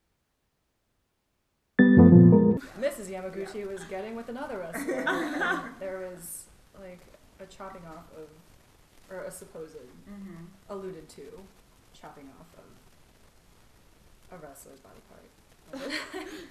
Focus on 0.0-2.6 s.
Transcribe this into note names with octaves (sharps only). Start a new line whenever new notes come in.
G3 B3 A6
F#2 F3 A3 B3
A#2 F3
G#3 A#4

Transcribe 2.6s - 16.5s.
Mrs. Yamaguchi was getting with another wrestler. there was like a chopping off of, or a supposed Mm-hmm. alluded to chopping off of a wrestler's body part.